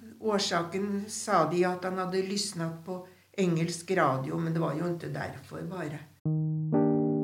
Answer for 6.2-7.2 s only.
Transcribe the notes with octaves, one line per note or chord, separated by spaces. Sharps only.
D#3
A#3 D4 G4